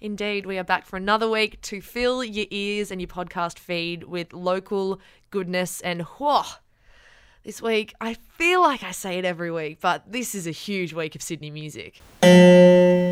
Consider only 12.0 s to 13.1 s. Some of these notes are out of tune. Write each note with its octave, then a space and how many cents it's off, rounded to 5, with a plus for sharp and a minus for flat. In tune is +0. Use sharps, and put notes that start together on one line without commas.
F3 +45